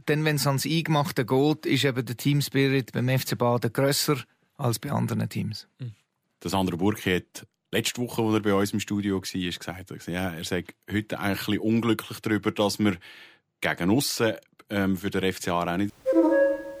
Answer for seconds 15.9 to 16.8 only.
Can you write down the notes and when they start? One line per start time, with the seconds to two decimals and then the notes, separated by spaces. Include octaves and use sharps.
16.06 C5
16.14 E4
16.22 D#4
16.30 C#5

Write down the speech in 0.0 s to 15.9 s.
dann, wenn es ans Eingemachte geht, ist eben der Team Spirit beim FC Baden grösser als bei anderen Teams. Das andere Burki hat letzte Woche, als er bei uns im Studio war, gesagt, ja, er sagt heute eigentlich ein bisschen unglücklich darüber, dass wir gegen aussen ähm, für den FCA auch nicht